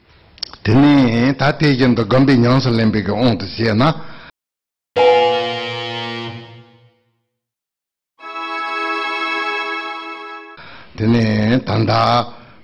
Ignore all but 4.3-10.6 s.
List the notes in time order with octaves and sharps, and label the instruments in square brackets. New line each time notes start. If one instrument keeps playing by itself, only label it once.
[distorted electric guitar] A#2 F5 [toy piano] B4 F#5 G#5
[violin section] E4 G#4 C#6 E6 G#6 C#7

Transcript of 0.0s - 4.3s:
tene ta tejen to gambi nyansa lembe ke on to siya na.